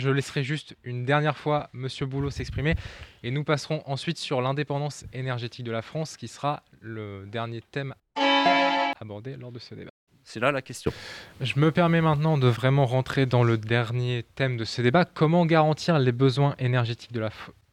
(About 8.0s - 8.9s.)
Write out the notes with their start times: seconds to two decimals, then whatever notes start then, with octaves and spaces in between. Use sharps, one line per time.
8.16 C#4 E4 A5
8.46 F5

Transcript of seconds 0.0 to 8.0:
Je laisserai juste une dernière fois Monsieur Boulot s'exprimer, et nous passerons ensuite sur l'indépendance énergétique de la France, qui sera le dernier thème